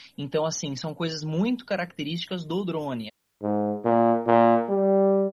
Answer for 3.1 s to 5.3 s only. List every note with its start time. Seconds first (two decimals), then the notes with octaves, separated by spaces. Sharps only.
3.42 G#2
3.85 A#2
4.26 A#2
4.69 G3